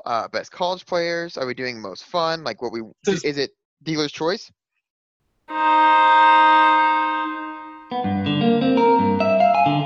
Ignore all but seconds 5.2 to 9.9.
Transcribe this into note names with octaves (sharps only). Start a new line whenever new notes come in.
D#4 C5
B3
G2
D3
A#3
C4
A#4
G2
E5
F5
G#5
D3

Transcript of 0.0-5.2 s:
Uh, best college players? Are we doing most fun? Like what we is it dealer's choice?